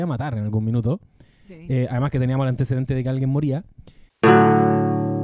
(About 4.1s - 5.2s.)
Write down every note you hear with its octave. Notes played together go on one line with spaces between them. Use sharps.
A2 D3 F#3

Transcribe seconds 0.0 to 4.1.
a matar en algún minuto. Eh, además que teníamos el antecedente de que alguien moría.